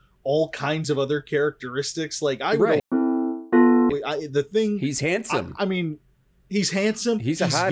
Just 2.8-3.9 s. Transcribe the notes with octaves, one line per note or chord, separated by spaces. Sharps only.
C4 E4 A4
B3 F4 A4